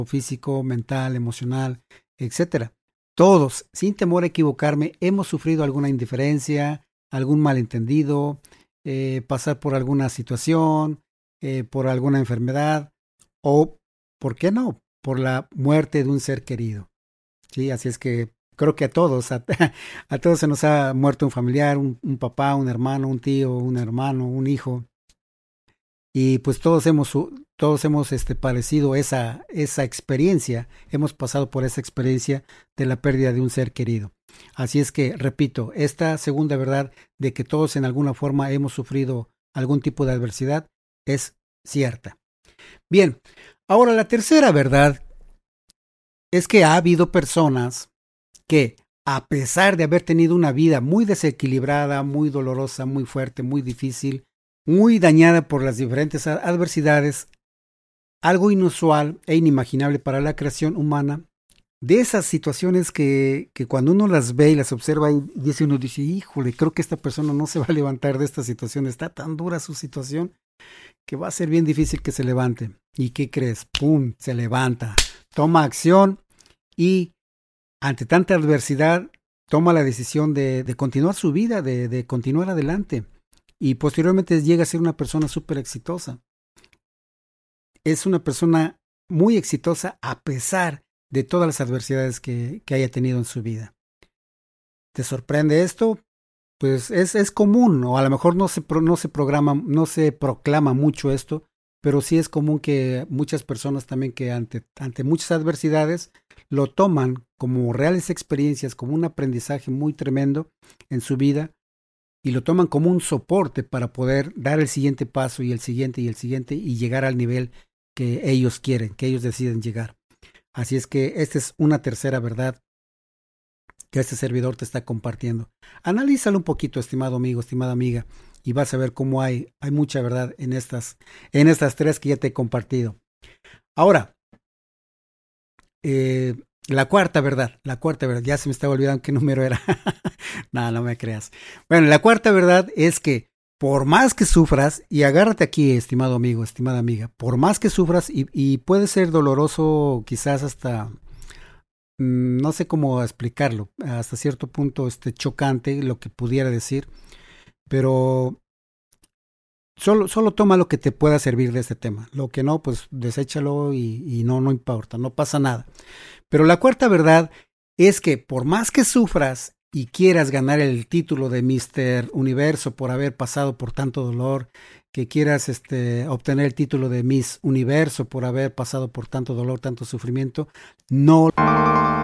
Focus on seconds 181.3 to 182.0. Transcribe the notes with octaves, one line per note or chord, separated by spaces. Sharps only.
D#2 D#3 A3 C6
D6
C6
D6
C6
D6